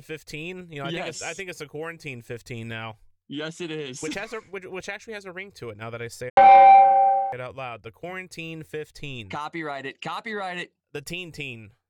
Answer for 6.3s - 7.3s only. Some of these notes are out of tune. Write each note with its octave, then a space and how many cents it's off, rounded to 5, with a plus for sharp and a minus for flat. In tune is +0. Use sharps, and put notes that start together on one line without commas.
C#5 +0 G5 +0